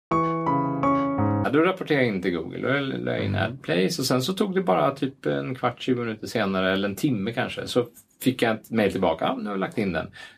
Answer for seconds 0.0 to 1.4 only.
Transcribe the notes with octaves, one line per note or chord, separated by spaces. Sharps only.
E3 C#6
C#3 B5
C#4 C#6
G#2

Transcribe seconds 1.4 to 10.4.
Ja, då rapporterade jag in till Google. Då la jag in Mm. AdPlace och sen så tog det bara typ en kvart, 20 minuter senare eller en timme kanske så fick jag ett mejl tillbaka. Ja, nu har jag lagt in den.